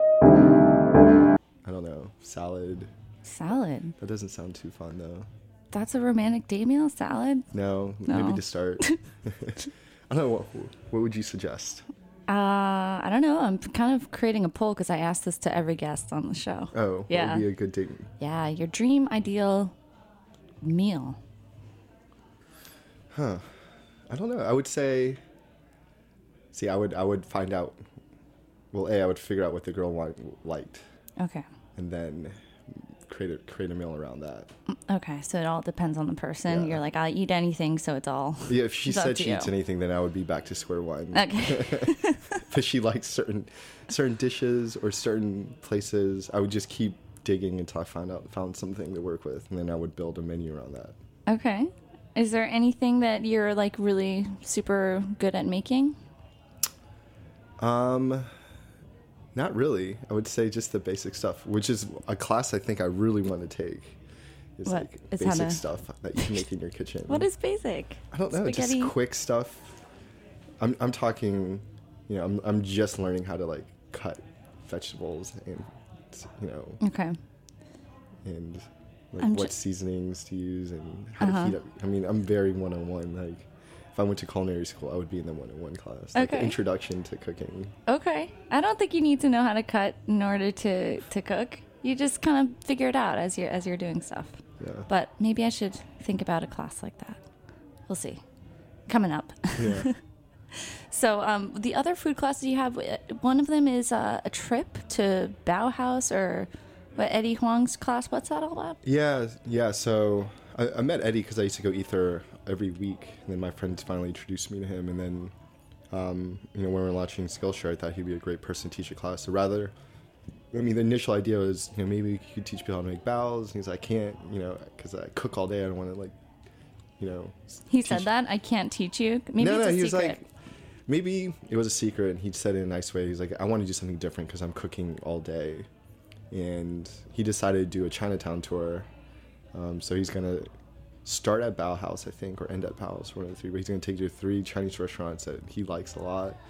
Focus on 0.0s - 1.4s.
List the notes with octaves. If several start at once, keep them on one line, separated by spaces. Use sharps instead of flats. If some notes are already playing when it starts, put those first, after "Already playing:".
Already playing: D#5
D2 C3 D#3 G3
D2 D3 G3